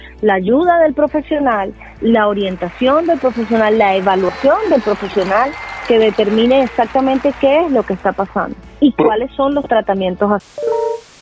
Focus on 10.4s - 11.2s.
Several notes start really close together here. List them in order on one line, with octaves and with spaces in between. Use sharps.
D5 A#4 A4 A#5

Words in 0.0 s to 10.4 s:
la ayuda del profesional, la orientación del profesional, la evaluación del profesional que determine exactamente qué es lo que está pasando y cuáles son los tratamientos a